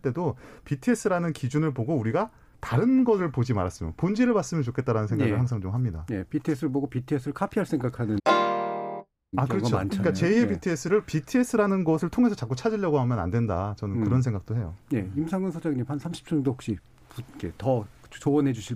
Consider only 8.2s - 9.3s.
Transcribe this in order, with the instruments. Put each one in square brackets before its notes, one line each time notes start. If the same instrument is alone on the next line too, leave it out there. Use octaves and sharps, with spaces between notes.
[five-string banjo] D#3 G3 G#3 A#3 F4